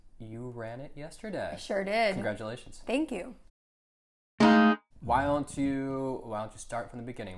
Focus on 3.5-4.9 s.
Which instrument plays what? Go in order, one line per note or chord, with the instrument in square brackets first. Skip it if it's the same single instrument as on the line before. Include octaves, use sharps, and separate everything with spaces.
[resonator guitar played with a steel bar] G#3 D#4 [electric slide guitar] A3 F5